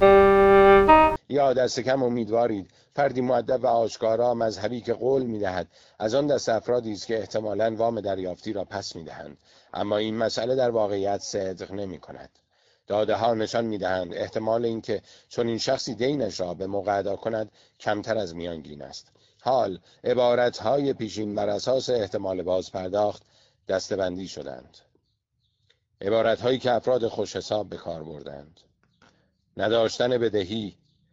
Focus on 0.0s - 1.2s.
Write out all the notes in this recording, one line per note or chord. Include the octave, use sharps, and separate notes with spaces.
G3
D#4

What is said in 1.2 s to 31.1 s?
یا دست کم امیدوارید. فردی معدب و آشکارا مذهبی که قول می‌دهد. از آن دست افرادی است که احتمالا وام دریافتی را پس می‌دهند. اما این مسئله در واقعیت صدق نمی کند داده ها نشان می‌دهند. احتمال اینکه چون این شخصی دینش را به موقع ادا کند کمتر از میانگین است. حال عبارت های پیشین بر اساس احتمال باز پرداخت دستبندی شدند. عبارت هایی که افراد خوش حساب به کار بردند. نداشتن بدهی